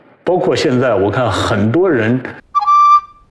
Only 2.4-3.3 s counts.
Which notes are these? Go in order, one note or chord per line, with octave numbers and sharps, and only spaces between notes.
D6
G#5
D6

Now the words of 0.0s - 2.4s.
包括现在我看很多人